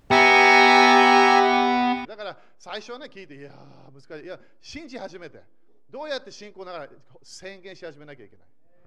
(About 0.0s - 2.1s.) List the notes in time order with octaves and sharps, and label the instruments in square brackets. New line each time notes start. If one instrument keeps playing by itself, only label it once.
[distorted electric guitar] B3 [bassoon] G4 [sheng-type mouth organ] E5 G#5 A#5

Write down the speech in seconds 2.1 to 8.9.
だから最初はね聞いて、いや難しい。いや、信じ始めて。どうやって信仰ながら宣言し始めなきゃいけない？